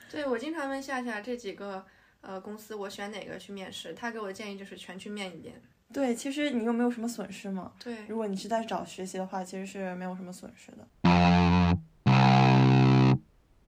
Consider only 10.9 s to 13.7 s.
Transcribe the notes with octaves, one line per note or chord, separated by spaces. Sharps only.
F2
C2